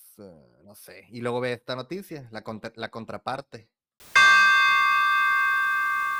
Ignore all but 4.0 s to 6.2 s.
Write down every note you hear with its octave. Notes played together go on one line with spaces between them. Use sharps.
C#6 D6 G6 C7